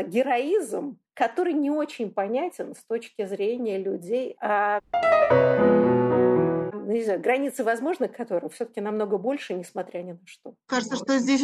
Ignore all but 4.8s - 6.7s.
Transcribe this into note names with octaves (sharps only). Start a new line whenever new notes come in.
F5
E5
D#5
D5
C3 B4 C#5
F3 G#3 B3
B2
F#3 B3 D#4
E3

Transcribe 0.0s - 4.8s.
героизм, который не очень понятен с точки зрения людей, а,